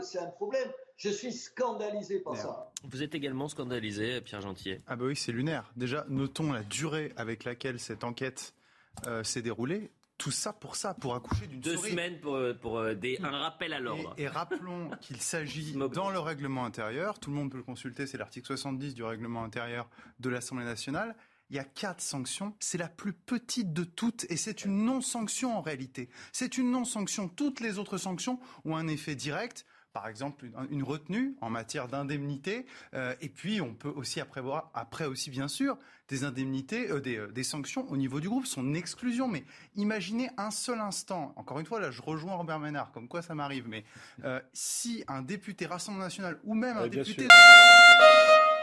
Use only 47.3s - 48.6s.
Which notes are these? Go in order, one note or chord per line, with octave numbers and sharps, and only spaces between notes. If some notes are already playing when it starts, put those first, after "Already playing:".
Already playing: F5
D#5